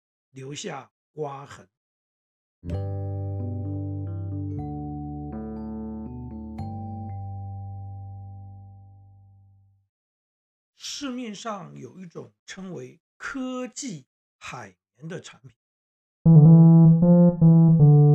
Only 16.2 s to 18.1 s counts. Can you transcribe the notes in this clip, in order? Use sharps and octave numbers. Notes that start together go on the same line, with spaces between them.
E3
D3
E3
F3
E3
D3